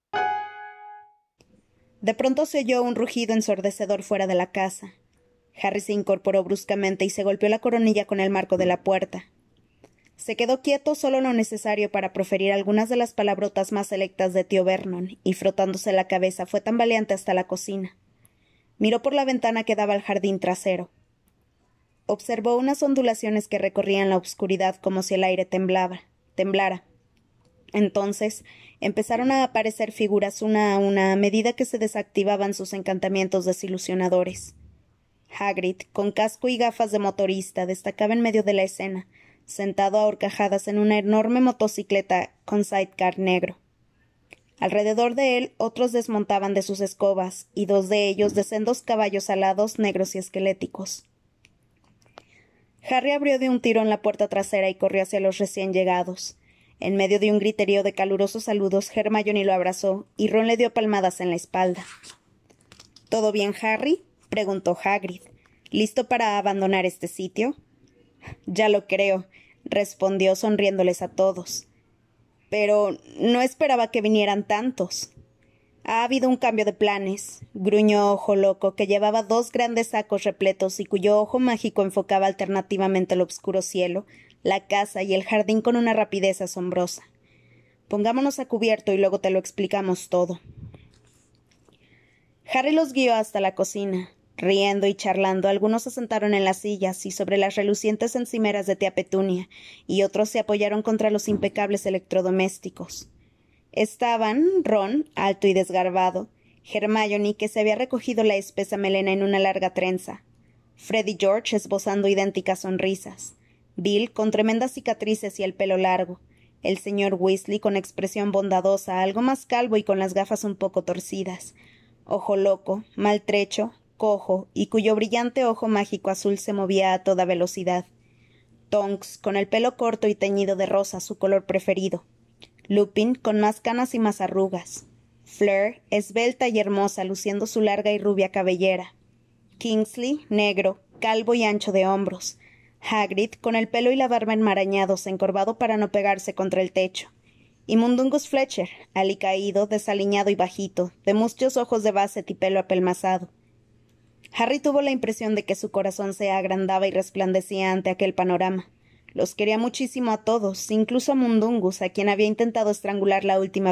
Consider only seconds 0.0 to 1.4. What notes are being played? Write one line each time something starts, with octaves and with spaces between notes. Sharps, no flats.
G#4 F#5 G#5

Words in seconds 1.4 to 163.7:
De pronto se oyó un rugido ensordecedor fuera de la casa. Harry se incorporó bruscamente y se golpeó la coronilla con el marco de la puerta. Se quedó quieto solo lo necesario para proferir algunas de las palabrotas más selectas de tío Vernon, y frotándose la cabeza fue tambaleante hasta la cocina. Miró por la ventana que daba al jardín trasero observó unas ondulaciones que recorrían la oscuridad como si el aire temblaba, temblara. Entonces empezaron a aparecer figuras una a una a medida que se desactivaban sus encantamientos desilusionadores. Hagrid, con casco y gafas de motorista, destacaba en medio de la escena, sentado a horcajadas en una enorme motocicleta con sidecar negro. Alrededor de él otros desmontaban de sus escobas, y dos de ellos de sendos caballos alados, negros y esqueléticos. Harry abrió de un tiro en la puerta trasera y corrió hacia los recién llegados. En medio de un griterío de calurosos saludos, Hermione lo abrazó y Ron le dio palmadas en la espalda. ¿Todo bien, Harry? preguntó Hagrid. ¿Listo para abandonar este sitio? Ya lo creo, respondió sonriéndoles a todos. Pero no esperaba que vinieran tantos. Ha habido un cambio de planes, gruñó Ojo Loco, que llevaba dos grandes sacos repletos y cuyo ojo mágico enfocaba alternativamente el oscuro cielo, la casa y el jardín con una rapidez asombrosa. Pongámonos a cubierto y luego te lo explicamos todo. Harry los guió hasta la cocina. Riendo y charlando, algunos se sentaron en las sillas y sobre las relucientes encimeras de tía Petunia, y otros se apoyaron contra los impecables electrodomésticos. Estaban Ron, alto y desgarbado, Hermione, que se había recogido la espesa melena en una larga trenza, Freddy George esbozando idénticas sonrisas, Bill con tremendas cicatrices y el pelo largo, el señor Weasley con expresión bondadosa, algo más calvo y con las gafas un poco torcidas, ojo loco, maltrecho, cojo y cuyo brillante ojo mágico azul se movía a toda velocidad. Tonks, con el pelo corto y teñido de rosa, su color preferido. Lupin, con más canas y más arrugas. Fleur, esbelta y hermosa, luciendo su larga y rubia cabellera. Kingsley, negro, calvo y ancho de hombros. Hagrid, con el pelo y la barba enmarañados, encorvado para no pegarse contra el techo. Y Mundungus Fletcher, alicaído, desaliñado y bajito, de muchos ojos de basset y pelo apelmazado. Harry tuvo la impresión de que su corazón se agrandaba y resplandecía ante aquel panorama. Los quería muchísimo a todos, incluso a Mundungus, a quien había intentado estrangular la última